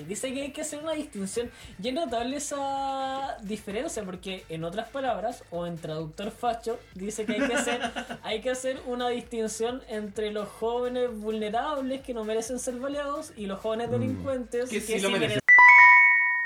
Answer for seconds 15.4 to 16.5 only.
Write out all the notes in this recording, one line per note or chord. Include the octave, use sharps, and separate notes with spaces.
B6
B5
C#7
A#6